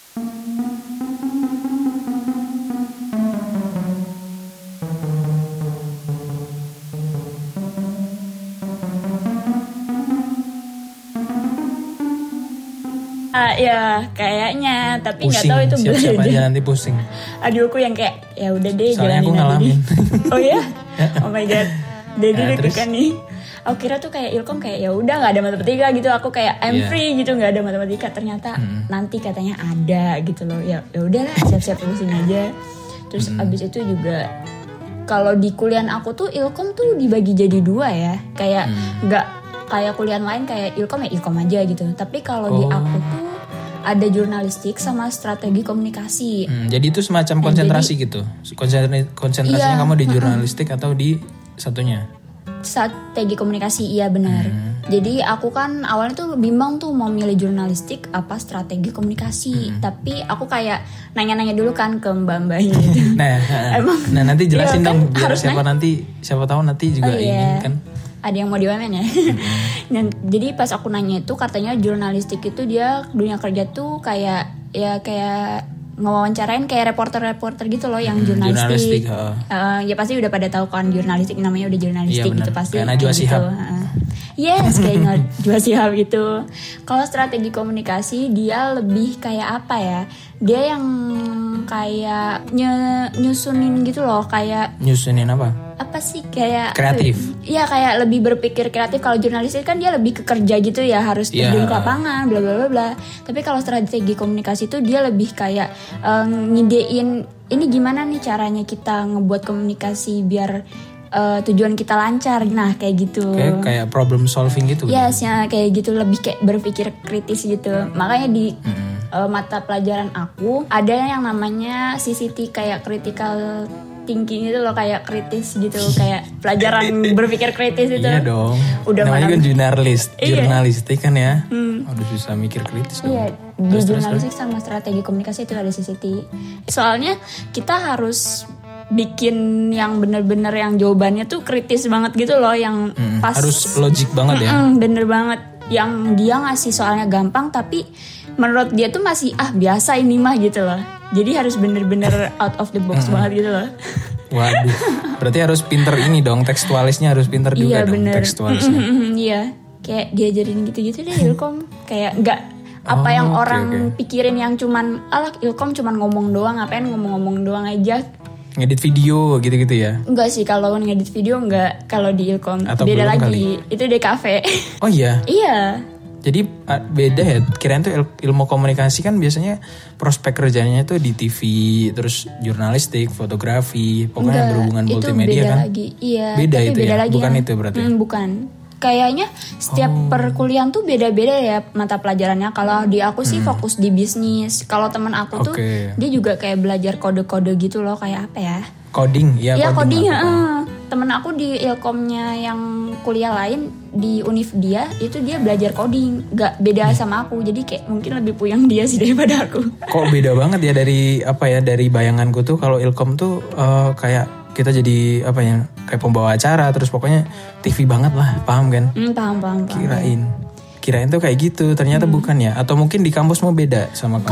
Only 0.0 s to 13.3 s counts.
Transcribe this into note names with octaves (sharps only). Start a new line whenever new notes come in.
A#3
B3
C4
C#4
C4
C#4
C4
B3
C4
B3
C4
B3
A3
G#3
G3
F3
F#3
E3
D#3
D#3
D#3
D3
D3
D3
D#3
D3
G3
G3
G#3
G3
G#3
G3
G3
F#3
G3
A#3
B3
B3
C#4
C4
B3
A#3
B3
C4
D#4
D4
B3
C4
C4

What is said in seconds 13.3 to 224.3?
ya kayaknya tapi nggak tahu itu Siap-siap belajar aja nanti pusing. aduh aku yang kayak ya udah deh Soalnya aku jalanin ngalamin. oh ya oh my god jadi Nah, terus? deg-degan nih aku kira tuh kayak ilkom kayak ya udah nggak ada matematika gitu. Aku kayak I'm Iya. free gitu nggak ada matematika. Ternyata nanti katanya ada gitu loh. Ya ya udahlah siap-siap pusing aja. Terus abis itu juga kalau di kuliah aku tuh ilkom tuh dibagi jadi dua ya. Kayak nggak kayak kuliah lain kayak ilkom ya ilkom aja gitu. Tapi kalau di Oh. aku tuh ada jurnalistik sama strategi komunikasi. Hmm, jadi itu semacam konsentrasi gitu. Konsentrasi konsentrasinya Iya, kamu di jurnalistik atau di satunya? Strategi komunikasi iya benar. Jadi aku kan awalnya tuh bimbang tuh mau milih jurnalistik apa strategi komunikasi. Tapi aku kayak nanya-nanya dulu kan ke mbak-mbaknya gitu Nah, Emang? nah nanti jelasin Iya, kan? dong biar harus siapa nanti siapa tahu nanti juga Oh, ingin iya. kan. ada yang mau di UMN ya? Dan- jadi pas aku nanya itu katanya jurnalistik itu dia dunia kerja tuh kayak ya kayak ngewawancarain kayak reporter-reporter gitu loh yang jurnalistik, jurnalistik. heeh. Eh, ya pasti udah pada tahu kan jurnalistik namanya udah jurnalistik Iya, gitu pasti. Shihab. Gitu. Yes, kayak Najwa Shihab gitu. Kalau strategi komunikasi dia lebih kayak apa ya? Dia yang kayak nye- nyusunin gitu loh, kayak Nyusunin apa? apa sih kayak Kreatif. Iya kayak lebih berpikir kreatif. Kalau jurnalistik kan dia lebih ke kerja gitu ya, harus Iya. terjun ke lapangan, bla bla bla bla. Tapi kalau strategi komunikasi itu dia lebih kayak eh, ngidein ini gimana nih caranya kita ngebuat komunikasi biar eh, tujuan kita lancar. Nah kayak gitu. Kayak kayak problem solving gitu. Yes, ya kayak gitu lebih kayak berpikir kritis gitu. Makanya di eh, mata pelajaran aku ada yang namanya CCT kayak critical thinking itu loh kayak kritis gitu, kayak pelajaran berpikir kritis itu. Iya dong. Udah Namanya kan jurnalis, Iya. Hmm. jurnalistik kan ya. Aduh susah mikir kritis dong. Iya, di jurnalistik sama strategi komunikasi itu ada CCT. Soalnya kita harus bikin yang bener-bener yang jawabannya tuh kritis banget gitu loh, yang Mm, pas Harus logik banget ya. Mm, bener banget. Yang dia ngasih soalnya gampang tapi menurut dia tuh masih ah biasa ini mah gitu loh. Jadi harus bener-bener out of the box banget gitu loh. Waduh. Berarti harus pinter ini dong, tekstualisnya harus pinter juga iya dong bener. tekstualisnya. iya. Kayak diajarin gitu-gitu deh ilkom. Kayak nggak apa Oh, yang oke, orang oke. pikirin yang cuman alah ilkom cuman ngomong doang ngapain ngomong-ngomong doang aja Ngedit video gitu-gitu ya. Enggak sih kalau ngedit video enggak kalau di ilkom Atau beda lagi itu di cafe Oh iya. iya Jadi beda ya. Kirain tuh il- ilmu komunikasi kan biasanya prospek kerjanya tuh di TV, terus jurnalistik, fotografi, pokoknya Enggak, berhubungan itu multimedia beda kan. lagi. Iya, Beda tapi itu beda ya? lagi Bukan ya. itu berarti? Hmm, bukan. Kayaknya setiap Oh. perkuliahan tuh beda-beda ya mata pelajarannya. Kalau di aku sih fokus di bisnis. Kalau teman aku tuh Hmm. Oke. dia juga kayak belajar kode-kode gitu loh, kayak apa ya? Coding, ya Iya coding, pokoknya. heeh. Temen aku di ilkomnya yang kuliah lain, di univ dia itu dia belajar coding nggak beda sama aku jadi kayak mungkin lebih puyeng dia sih daripada aku Kok beda banget ya dari apa ya dari bayanganku tuh kalau Ilkom tuh eh, kayak kita jadi apa ya kayak pembawa acara terus pokoknya TV banget lah paham kan? hmm, paham paham paham Kirain kirain tuh kayak gitu ternyata bukan ya atau mungkin di kampus mau beda sama kampus.